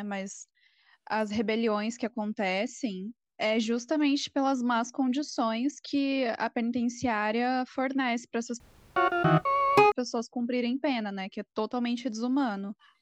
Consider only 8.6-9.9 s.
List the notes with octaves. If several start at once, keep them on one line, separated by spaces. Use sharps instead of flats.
F4 F#4 C#5
F4
D#3 E3 F#4
C#5
G#4